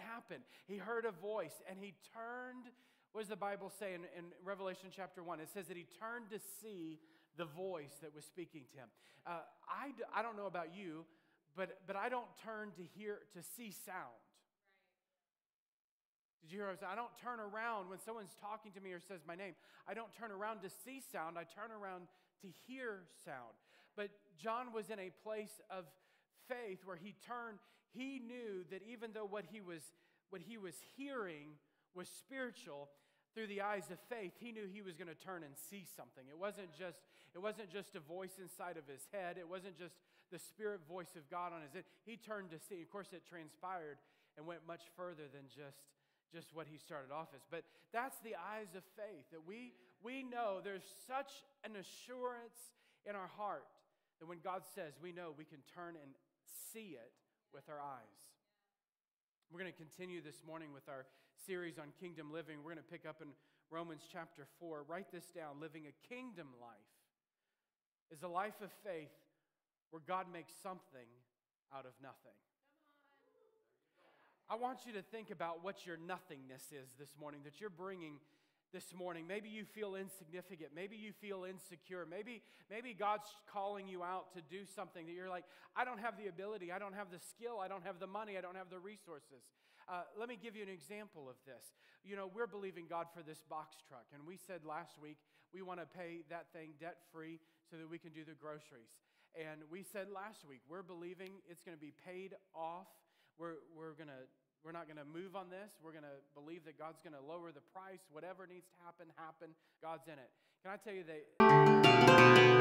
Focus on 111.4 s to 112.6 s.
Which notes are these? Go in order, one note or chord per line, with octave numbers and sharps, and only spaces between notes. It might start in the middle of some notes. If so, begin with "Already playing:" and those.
Already playing: A3 G4
D3
A3
B2 F5
B3
C5
B2
B3